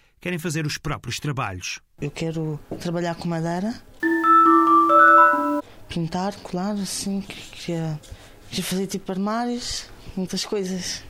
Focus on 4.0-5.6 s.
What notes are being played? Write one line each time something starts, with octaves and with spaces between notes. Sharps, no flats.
E4 A6
E6
E4 D6
D6
D5 E6
F#6
E6
B5
D4